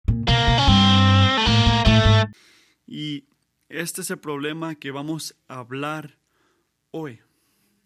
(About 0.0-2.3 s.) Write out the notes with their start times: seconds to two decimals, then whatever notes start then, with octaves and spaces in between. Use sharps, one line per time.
0.08 A#2
0.28 B2 A#3
0.47 B2
0.58 C#4
0.67 G2 C4
1.37 A3
1.46 A2 A#3
1.66 A2
1.85 A2 A3
2.05 G#2